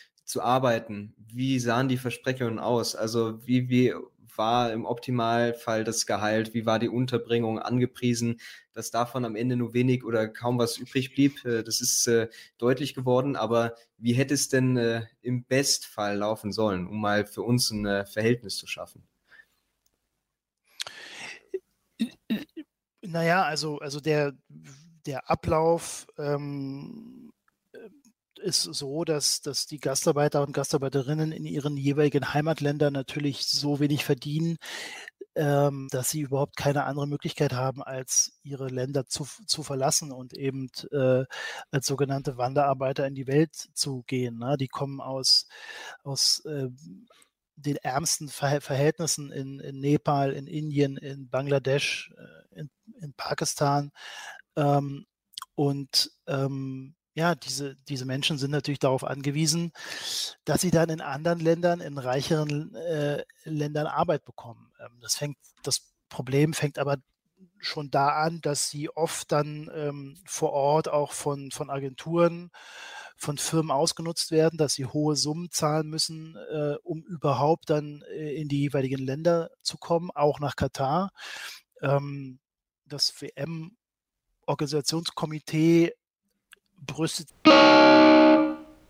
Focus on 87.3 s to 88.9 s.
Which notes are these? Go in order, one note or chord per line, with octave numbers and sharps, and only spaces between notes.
D#4 C#5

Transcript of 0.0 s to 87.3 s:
zu arbeiten, wie sahen die Versprechungen aus? Also wie, wie war im Optimalfall das Gehalt? Wie war die Unterbringung angepriesen? Dass davon am Ende nur wenig oder kaum was übrig blieb, äh, das ist äh, deutlich geworden. Aber wie hätte es denn äh, im Bestfall laufen sollen, um mal für uns ein Verhältnis zu schaffen? Naja, also, also der, der Ablauf ähm, ist so, dass, dass die Gastarbeiter und Gastarbeiterinnen in ihren jeweiligen Heimatländern natürlich so wenig verdienen, ähm, dass sie überhaupt keine andere Möglichkeit haben, als ihre Länder zu, zu verlassen und eben äh, als sogenannte Wanderarbeiter in die Welt zu gehen. Ne? Die kommen aus, aus äh, den ärmsten Ver Verhältnissen in, in Nepal, in Indien, in Bangladesch, äh, in, in Pakistan. Ähm, und ähm, ja, diese, diese Menschen sind natürlich darauf angewiesen, dass sie dann in anderen Ländern, in reicheren äh, Ländern Arbeit bekommen. Ähm, das fängt, das Problem fängt aber schon da an, dass sie oft dann ähm, vor Ort auch von, von Agenturen, von Firmen ausgenutzt werden, dass sie hohe Summen zahlen müssen, äh, um überhaupt dann äh, in die jeweiligen Länder zu kommen, auch nach Katar. Ähm, das WM-Organisationskomitee brüstet